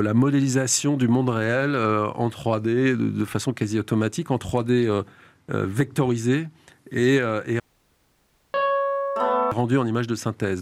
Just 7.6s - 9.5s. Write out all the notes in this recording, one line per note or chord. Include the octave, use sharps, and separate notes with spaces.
C#5
A3 B3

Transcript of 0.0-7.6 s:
la modélisation du monde réel en 3D de, façon quasi automatique, en 3D vectorisé et, et,